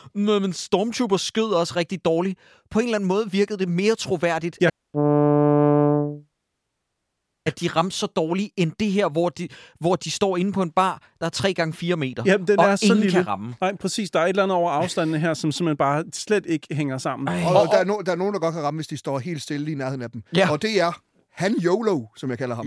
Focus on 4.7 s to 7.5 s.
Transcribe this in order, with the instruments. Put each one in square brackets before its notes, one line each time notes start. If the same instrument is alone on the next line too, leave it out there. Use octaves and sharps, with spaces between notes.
[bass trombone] D3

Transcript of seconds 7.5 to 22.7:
At de ramte så dårligt, end det her, hvor de, hvor de står inde på en bar, der er 3 gange 4 meter. Jamen, den og er så ingen lille. kan ramme. Nej, præcis. Der er et eller andet over afstanden her, som simpelthen bare slet ikke hænger sammen. Ej. Og, og der, er no, der er nogen, der godt kan ramme, hvis de står helt stille i nærheden af dem. Ja. Og det er Han YOLO, som jeg kalder ham.